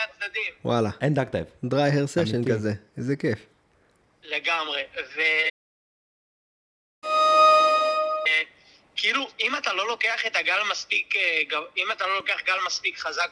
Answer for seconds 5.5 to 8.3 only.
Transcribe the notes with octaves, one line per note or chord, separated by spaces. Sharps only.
D#5 D#6